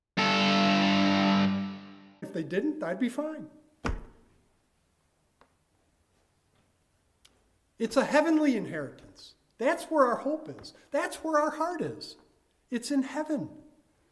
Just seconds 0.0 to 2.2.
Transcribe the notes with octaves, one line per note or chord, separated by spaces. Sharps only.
G2 A4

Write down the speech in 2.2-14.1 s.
If they didn't, I'd be fine. It's a heavenly inheritance. That's where our hope is. That's where our heart is. It's in heaven.